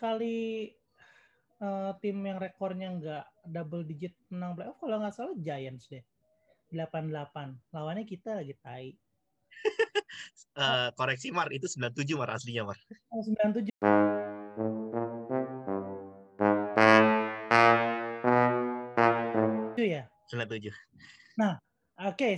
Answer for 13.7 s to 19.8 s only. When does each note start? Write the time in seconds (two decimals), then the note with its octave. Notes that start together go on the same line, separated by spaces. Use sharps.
13.83 G#2
14.57 A2
14.93 A#2
15.30 C3
15.67 G2
16.40 G#2
16.77 A2
17.50 A#2
18.24 B2
18.97 A#2
19.34 A2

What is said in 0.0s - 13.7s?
kali eh, tim yang rekornya nggak double digit menang playoff kalau nggak salah Giants deh. 88. Lawannya kita lagi tai. Eh, koreksi Mar, itu 97 Mar aslinya Mar. Oh, 97